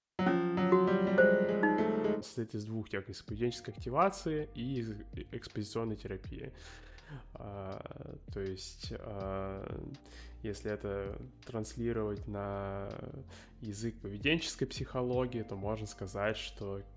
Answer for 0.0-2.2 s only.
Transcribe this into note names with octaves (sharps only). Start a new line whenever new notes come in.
F#3
F3 C#4
F#3
F#4
G3
G3
G#3 C5
G#3
D#4
A3
G#3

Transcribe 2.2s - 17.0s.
состоит из двух техник, из поведенческой активации и из экспозиционной терапии. Uh, то есть, uh, если это транслировать на язык поведенческой психологии, то можно сказать, что